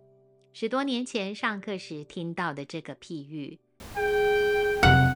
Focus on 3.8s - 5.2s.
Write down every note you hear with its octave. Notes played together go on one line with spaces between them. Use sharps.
G#4 G5
F1 F#2 C3 F#5